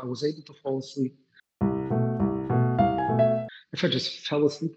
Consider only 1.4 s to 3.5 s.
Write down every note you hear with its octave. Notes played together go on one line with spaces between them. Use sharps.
C2
B2 A3
C2
B2 A3
C2 F5
G#5
B2 A3
E5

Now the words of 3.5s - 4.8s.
if I just fell asleep,